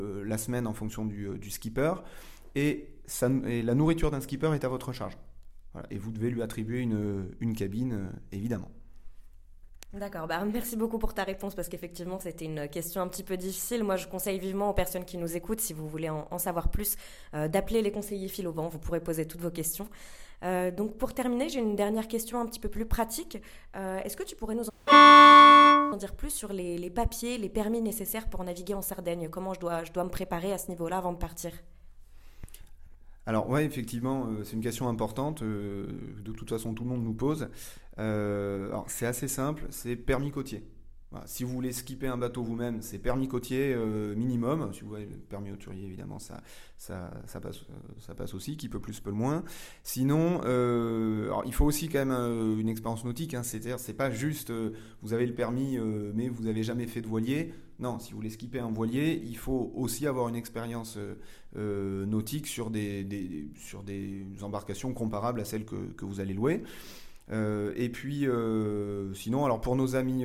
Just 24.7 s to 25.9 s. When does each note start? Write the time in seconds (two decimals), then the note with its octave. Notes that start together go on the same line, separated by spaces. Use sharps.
24.88 D4 C#6